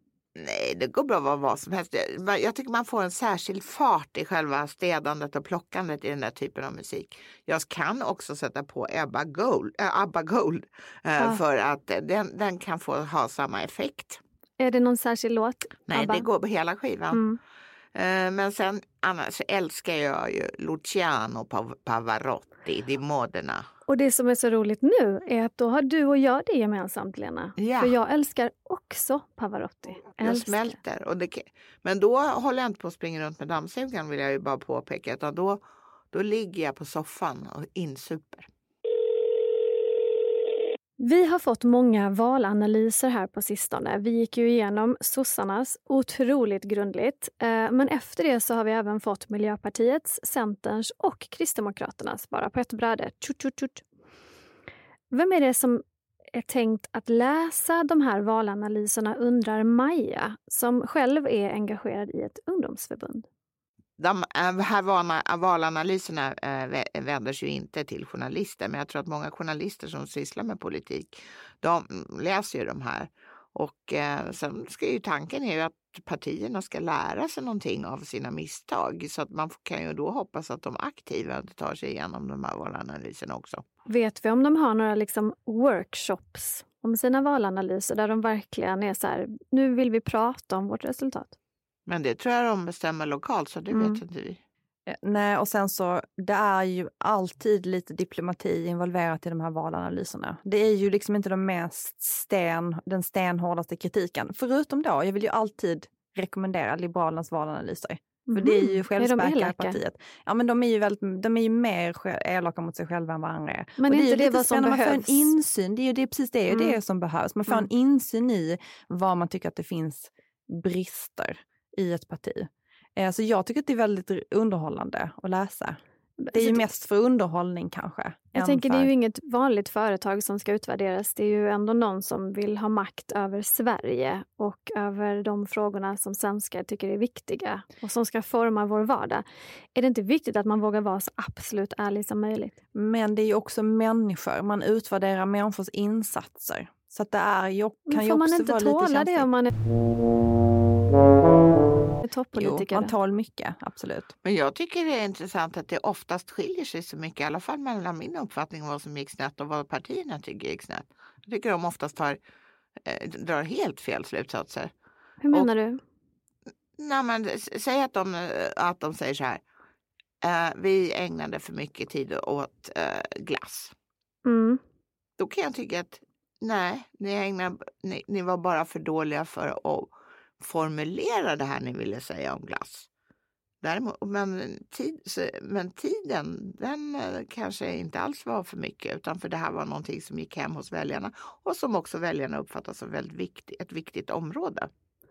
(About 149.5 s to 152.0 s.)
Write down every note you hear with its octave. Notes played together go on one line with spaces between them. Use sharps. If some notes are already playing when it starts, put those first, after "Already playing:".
Already playing: A2
A#2
A#2
F2
G2
C#3
E3
A2 D3
A2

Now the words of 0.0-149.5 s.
Nej, det går bra att vara vad som helst. Jag- tycker man får en särskild fart i själva städandet och plockandet i den där typen av musik. Jag kan också sätta på Ebba Gold, äh, Abba Gold äh, Ja. för att den, den kan få ha samma effekt. Är det någon särskild låt? Nej, Abba? det går på hela skivan. Mm. Eh, Men sen annars älskar jag ju Luciano Pav- Pavarotti, Di Modena. Och det som är så roligt nu är att då har du och jag det gemensamt, Lena. Ja. För jag älskar också Pavarotti. Jag Älskar. smälter. Och det, men då håller jag inte på att springa runt med dammsugaren vill jag ju bara påpeka. Utan då, då ligger jag på soffan och insuper. Vi har fått många valanalyser här på sistone. Vi gick ju igenom sossarnas otroligt grundligt. Eh, men efter det så har vi även fått Miljöpartiets, Centerns och Kristdemokraternas bara på ett bräde. Tjut, tjut, tjut. Vem är det som är tänkt att läsa de här valanalyserna undrar Maja, som själv är engagerad i ett ungdomsförbund. De eh, här eh, valanalyserna eh, vänder sig ju inte till journalister, men jag tror att många journalister som sysslar med politik, de läser ju de här. Och sen ska ju tanken är ju att partierna ska lära sig någonting av sina misstag, så att man kan ju då hoppas att de aktiva tar sig igenom de här valanalyserna också. Vet vi om de har några liksom workshops om sina valanalyser där de verkligen är så här, nu vill vi prata om vårt resultat? Men det tror jag de bestämmer lokalt, så det Mm. vet inte vi. Eh, Nej, och sen så, det är ju alltid lite diplomati involverat i de här valanalyserna. Det är ju liksom inte de mest sten, den stenhårdaste kritiken. Förutom då, jag vill ju alltid rekommendera Liberalernas valanalyser. För det är ju Mhm. Är de självspäkra i elaka? partiet. Ja men de är ju, väldigt, de är ju mer elaka mot sig själva än vad andra är. Men och det är inte ju det vad som spännande, man får en behövs? insyn, det är ju det, är precis det, Mm. det som behövs. Man får Mm. en insyn i var man tycker att det finns brister i ett parti. Eh, så jag tycker att det är väldigt underhållande att läsa. Det är ju Alltså, mest för underhållning kanske. Jag än tänker det är för- ju inget vanligt företag som ska utvärderas. Det är ju ändå någon som vill ha makt över Sverige och över de frågorna som svenskar tycker är viktiga och som ska forma vår vardag. Är det inte viktigt att man vågar vara så absolut ärlig som möjligt? Men det är ju också människor, man utvärderar människors insatser. Så att det är ju, kan Men får man inte tåla det om man är